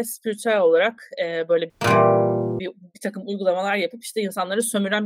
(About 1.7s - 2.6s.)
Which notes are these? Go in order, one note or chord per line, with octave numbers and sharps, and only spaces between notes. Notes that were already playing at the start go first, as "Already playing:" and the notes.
A#2 E3 G3 A#3